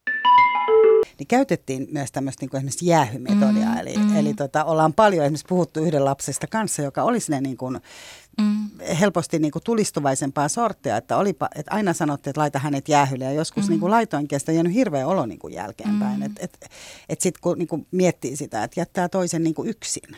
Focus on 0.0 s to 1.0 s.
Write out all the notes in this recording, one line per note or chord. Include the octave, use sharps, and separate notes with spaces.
A6
B5
C7
G#5
A4
G4